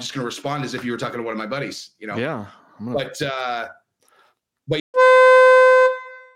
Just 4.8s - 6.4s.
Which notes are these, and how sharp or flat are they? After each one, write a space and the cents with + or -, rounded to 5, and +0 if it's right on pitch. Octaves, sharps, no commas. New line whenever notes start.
C5 -35